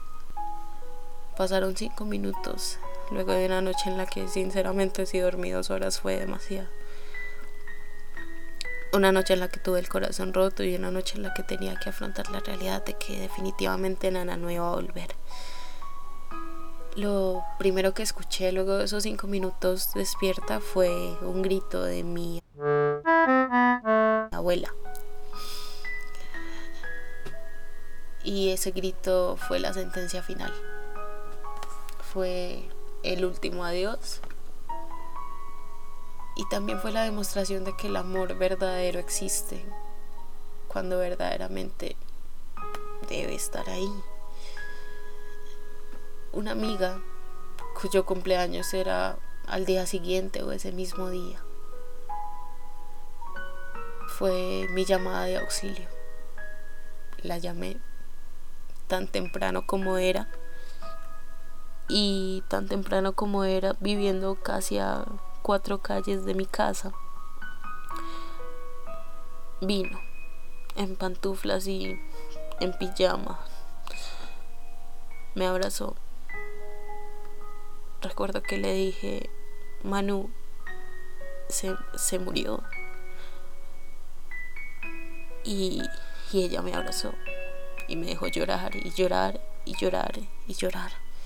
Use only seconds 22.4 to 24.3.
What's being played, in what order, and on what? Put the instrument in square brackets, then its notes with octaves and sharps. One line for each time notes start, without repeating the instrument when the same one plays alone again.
[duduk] D3
E4
C4
B3
A3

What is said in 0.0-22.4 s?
Pasaron 5 minutos luego de una noche en la que sinceramente si dormí dos horas fue demasiado. Una noche en la que tuve el corazón roto y una noche en la que tenía que afrontar la realidad de que definitivamente Nana no iba a volver. Lo primero que escuché luego de esos cinco minutos despierta fue un grito de mi